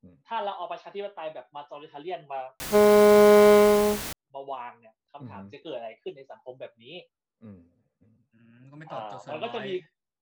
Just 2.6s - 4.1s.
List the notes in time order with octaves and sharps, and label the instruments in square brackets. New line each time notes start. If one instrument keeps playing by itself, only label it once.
[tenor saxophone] G#3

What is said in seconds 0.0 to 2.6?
ถ้าเราเอาประชาธิปไตยแบบมาจอริทาเลียนมา